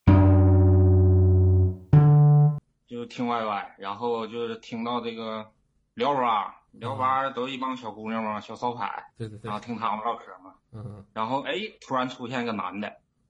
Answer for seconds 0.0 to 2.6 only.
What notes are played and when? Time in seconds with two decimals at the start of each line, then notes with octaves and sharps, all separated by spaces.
0.07 F#2 D4
1.93 D3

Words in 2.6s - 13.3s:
就听 YY，然后就是听到这个 聊吧，聊吧都一帮小姑娘嘛，小骚牌，对对对然后，听他们唠嗑嘛，嗯，然后哎，突然出现一个男的，